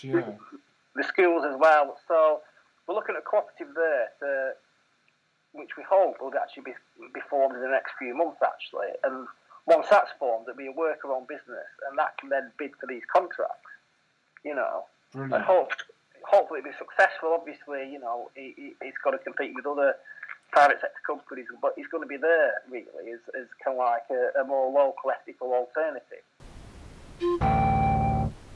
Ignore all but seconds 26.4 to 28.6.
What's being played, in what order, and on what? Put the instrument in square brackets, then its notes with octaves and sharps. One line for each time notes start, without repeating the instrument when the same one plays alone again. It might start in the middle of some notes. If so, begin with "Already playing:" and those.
[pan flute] F4
[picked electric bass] A1 D2 [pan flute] G5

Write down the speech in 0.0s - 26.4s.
you know, the, yeah, the schools as well. So we're looking at a cooperative there, to, which we hope will actually be, be formed in the next few months, actually. And once that's formed, it'll be a worker-owned business, and that can then bid for these contracts. You know, Brilliant. and hope, hopefully it'll be successful. Obviously, you know, he, he's got to compete with other private sector companies, but he's going to be there really as, as kind of like a, a more local, ethical alternative.